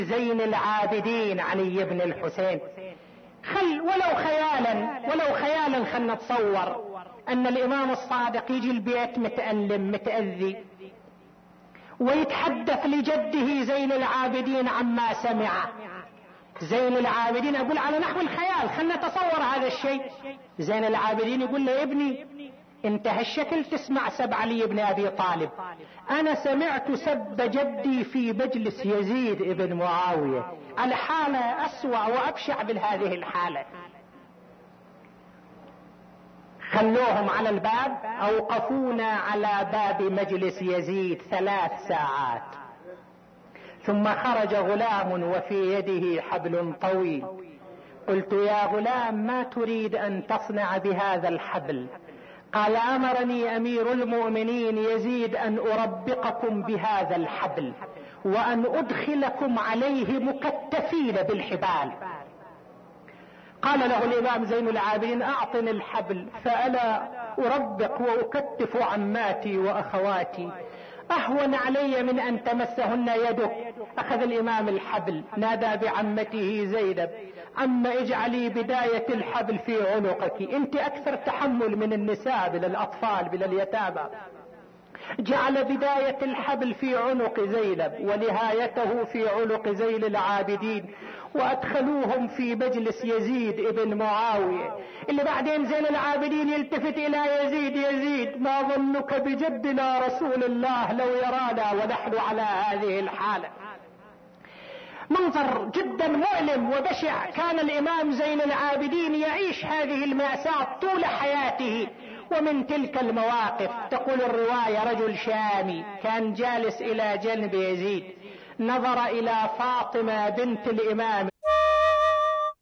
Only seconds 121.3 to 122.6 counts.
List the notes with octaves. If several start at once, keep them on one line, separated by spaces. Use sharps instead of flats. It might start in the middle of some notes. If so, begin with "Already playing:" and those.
D#5 D6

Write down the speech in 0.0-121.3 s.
زين العابدين علي بن الحسين. خل ولو خيالا ولو خيالا خلنا نتصور أن الإمام الصادق يجي البيت متألم متأذي ويتحدث لجده زين العابدين عما سمع. زين العابدين أقول على نحو الخيال خلنا نتصور هذا الشيء. زين العابدين يقول له ابني انت هالشكل تسمع سب علي بن أبي طالب. أنا سمعت سب جدي في مجلس يزيد ابن معاوية. الحالة أسوأ وأبشع من هذه الحالة. خلوهم على الباب أوقفونا على باب مجلس يزيد ثلاث ساعات. ثم خرج غلام وفي يده حبل طويل. قلت يا غلام ما تريد أن تصنع بهذا الحبل؟ قال آمرني أمير المؤمنين يزيد أن أربقكم بهذا الحبل وأن أدخلكم عليه مكتفين بالحبال. قال له الإمام زين العابدين أعطني الحبل فألا أربق وأكتف عماتي وأخواتي. أهون علي من أن تمسهن يدك. أخذ الإمام الحبل نادى بعمته زينب. عم اجعلي بداية الحبل في عنقك أنت أكثر تحمل من النساء من الاطفال من اليتامى جعل بداية الحبل في عنق زينب ونهايته في عنق زين العابدين وأدخلوهم في مجلس يزيد ابن معاوية. اللي بعدين زين العابدين يلتفت إلى يزيد يزيد ما ظنك بجدنا رسول الله لو يرانا ونحن على هذه الحالة. منظر جدا مؤلم وبشع. كان الإمام زين العابدين يعيش هذه المأساة طول حياته ومن تلك المواقف. تقول الرواية رجل شامي كان جالس إلى جنب يزيد. نظر إلى فاطمة بنت الإمام